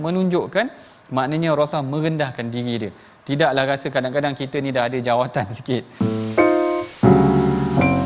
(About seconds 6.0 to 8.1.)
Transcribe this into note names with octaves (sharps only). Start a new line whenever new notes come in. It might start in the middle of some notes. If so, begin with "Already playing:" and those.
A2
D#4 F4 C5 C#7
D2 C#3 F#3 G3
F#1 C4 D7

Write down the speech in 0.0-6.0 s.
menunjukkan maknanya Rasulullah merendahkan diri dia. Tidaklah rasa kadang-kadang kita ni dah ada jawatan sikit